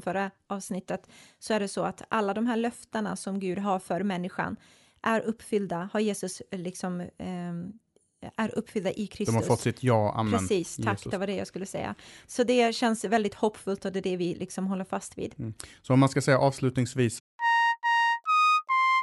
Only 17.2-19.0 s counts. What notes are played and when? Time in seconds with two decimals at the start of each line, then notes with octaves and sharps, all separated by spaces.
17.42 A#5
17.84 A#5
18.28 D#6
18.70 C6